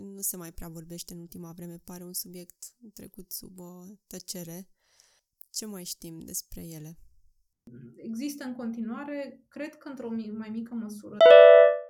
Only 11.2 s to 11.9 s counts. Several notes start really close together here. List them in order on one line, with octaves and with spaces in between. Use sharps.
E5 B4 D5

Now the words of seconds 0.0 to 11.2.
nu se mai prea vorbește în ultima vreme, pare un subiect trecut sub o tăcere. Ce mai știm despre ele? Există în continuare, cred că într-o mai mică măsură